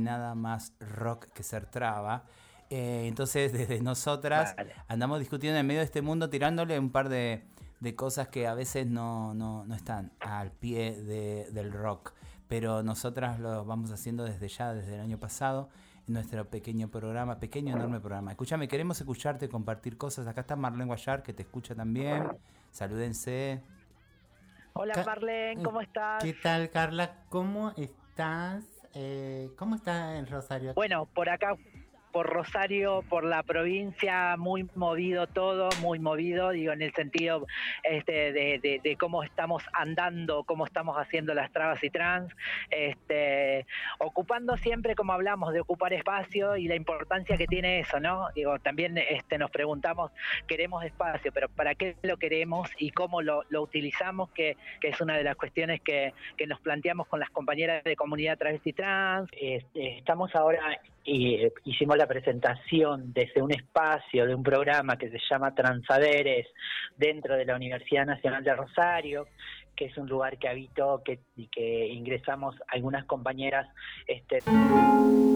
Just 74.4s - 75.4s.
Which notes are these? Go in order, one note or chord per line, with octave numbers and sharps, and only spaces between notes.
A3
C#4
C4
G#3
F4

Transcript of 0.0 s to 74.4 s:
nada más rock que ser traba. Eh, entonces, desde nosotras Vale. andamos discutiendo en medio de este mundo, tirándole un par de, de cosas que a veces no, no, no están al pie de- del rock. Pero nosotras lo vamos haciendo desde ya, desde el año pasado, en nuestro pequeño programa, pequeño, enorme programa. Escúchame, queremos escucharte, compartir cosas. Acá está Marlene Guayar, que te escucha también. Salúdense. Hola, Ca- Marlene, ¿cómo estás? ¿Qué tal, Carla? ¿Cómo estás? Eh, ¿Cómo está en Rosario? Bueno, por acá, Rosario, por la provincia, muy movido todo, muy movido, digo, en el sentido este, de, cómo estamos andando, cómo estamos haciendo las trabas y trans, este, ocupando siempre, como hablamos, de ocupar espacio y la importancia que tiene eso, ¿no? Digo, también este, nos preguntamos, queremos espacio, pero ¿para qué lo queremos y cómo lo, lo utilizamos? Que, que es una de las cuestiones que, que nos planteamos con las compañeras de comunidad travesti trans. Este, estamos ahora y eh, hicimos la presentación desde un espacio de un programa que se llama Transaderes dentro de la Universidad Nacional de Rosario que es un lugar que habito que, y que ingresamos algunas compañeras este,